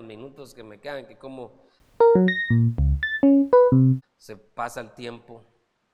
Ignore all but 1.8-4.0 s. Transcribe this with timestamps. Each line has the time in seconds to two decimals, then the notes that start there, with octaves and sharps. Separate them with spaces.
2.00 A#4
2.15 F#3
2.28 A#6
2.50 A#2
2.78 C#2
3.03 A6
3.23 C#4
3.53 B4
3.72 C3